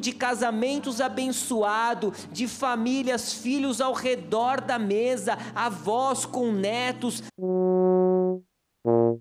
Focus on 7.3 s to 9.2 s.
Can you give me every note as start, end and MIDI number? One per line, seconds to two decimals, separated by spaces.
7.40 8.33 54
8.86 9.10 46